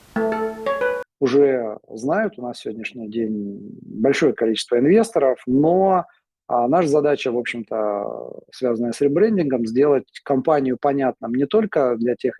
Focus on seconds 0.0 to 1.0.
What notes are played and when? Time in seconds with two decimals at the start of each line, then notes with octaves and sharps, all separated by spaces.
0.16 A3
0.32 A4
0.66 C#5
0.81 B4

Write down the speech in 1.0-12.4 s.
уже знают, у нас сегодняшний день большое количество инвесторов, но а, наша задача, в общем-то, связанная с ребрендингом, сделать компанию понятным не только для тех